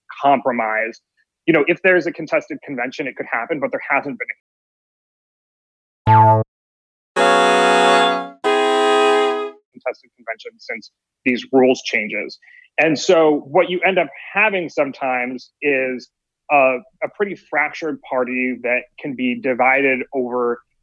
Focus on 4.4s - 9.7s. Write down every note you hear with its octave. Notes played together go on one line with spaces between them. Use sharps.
A2 A5
F#3 B3 C#4 G#4 F5
C4 E4 G#4